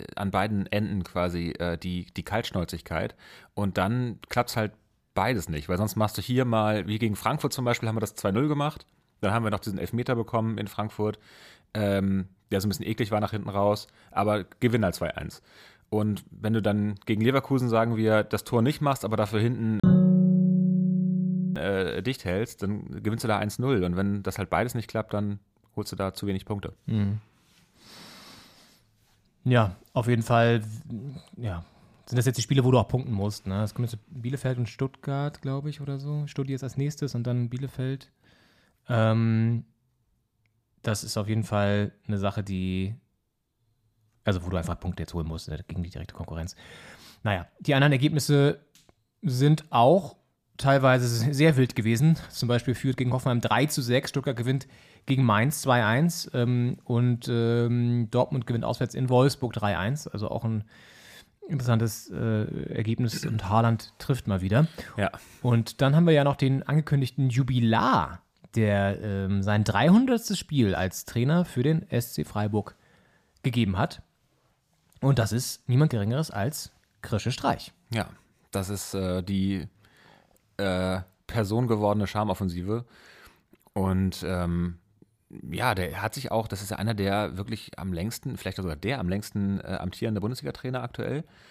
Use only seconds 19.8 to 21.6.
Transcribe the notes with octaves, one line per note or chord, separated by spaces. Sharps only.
D#3 F#3